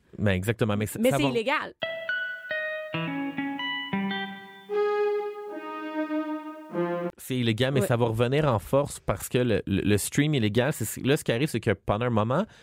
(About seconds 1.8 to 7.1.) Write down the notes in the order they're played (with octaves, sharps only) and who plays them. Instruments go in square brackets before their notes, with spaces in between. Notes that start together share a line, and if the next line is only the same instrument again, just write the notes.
[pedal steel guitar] E5
F#6
D#5
E3
C#4
C#4
B5
G3
G4
[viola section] G#4
D#4
F3